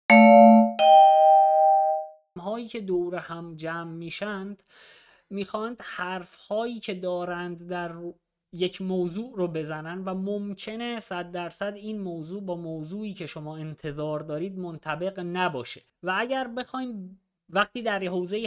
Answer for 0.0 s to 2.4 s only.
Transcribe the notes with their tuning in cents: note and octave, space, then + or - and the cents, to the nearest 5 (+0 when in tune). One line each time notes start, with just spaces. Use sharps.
A3 +0 D5 -40 F5 +0
D#5 +0 G5 +0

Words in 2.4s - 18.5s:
هایی که دور هم جمع میشند می‌خواند حرف هایی که دارند در یک موضوع رو بزنن و ممکنه صد درصد این موضوع با موضوعی که شما انتظار دارید منطبق نباشه. و اگر بخوایم وقتی در حوزه